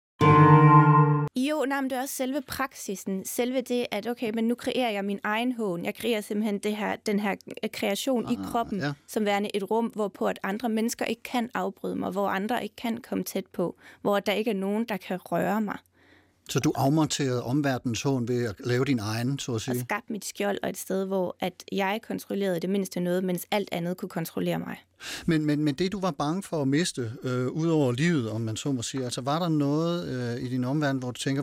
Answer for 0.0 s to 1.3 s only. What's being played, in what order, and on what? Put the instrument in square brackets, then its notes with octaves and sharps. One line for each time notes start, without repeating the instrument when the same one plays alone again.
[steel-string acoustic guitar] D3 [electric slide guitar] D#3 [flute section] A#4 A5 C6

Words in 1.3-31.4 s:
Jo, nej, men det er også selve praksisen. Selve det, at okay, men nu kreerer jeg min egen hån. Jeg kreerer simpelthen det her, den her øh, kreation i kroppen, ja. som værende et rum, hvorpå at andre mennesker ikke kan afbryde mig, hvor andre ikke kan komme tæt på, hvor der ikke er nogen, der kan røre mig. Så du afmonterede omverdens hån ved at lave din egen, så at Og sige. skabt mit skjold og et sted, hvor at jeg kontrollerede det mindste noget, mens alt andet kunne kontrollere mig. Men, men, men det, du var bange for at miste, øh, ud over livet, om man så må sige, altså var der noget øh, i din omverden, hvor du tænker,